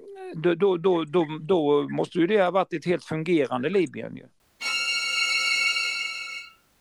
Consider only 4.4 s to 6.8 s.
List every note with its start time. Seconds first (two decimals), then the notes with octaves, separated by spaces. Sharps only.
4.61 E6 F6 C#7